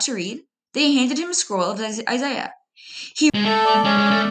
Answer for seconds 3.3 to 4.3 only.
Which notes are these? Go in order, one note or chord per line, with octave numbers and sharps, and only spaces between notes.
G#3
A3 A4
D5
G#3 C#4
G#3
D5
A3